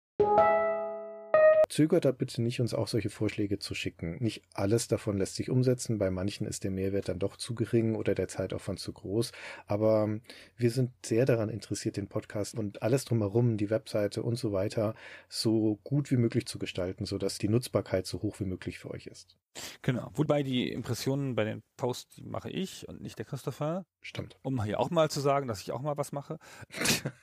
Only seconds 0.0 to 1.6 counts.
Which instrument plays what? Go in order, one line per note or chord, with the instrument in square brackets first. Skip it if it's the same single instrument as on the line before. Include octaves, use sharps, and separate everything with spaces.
[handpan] G#4
E5
[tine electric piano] D#5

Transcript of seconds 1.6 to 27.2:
zögert da bitte nicht, uns auch solche Vorschläge zu schicken. Nicht alles davon lässt sich umsetzen. Bei manchen ist der Mehrwert dann doch zu gering oder der Zeitaufwand zu groß. Aber wir sind sehr daran interessiert, den Podcast und alles drumherum, die Webseite und so weiter so gut wie möglich zu gestalten, so dass die Nutzbarkeit so hoch wie möglich für euch ist. Genau. Wobei die Impressionen bei den Posts, die mache ich und nicht der Christopher. Stimmt. Um hier auch mal zu sagen, dass ich auch mal was mache.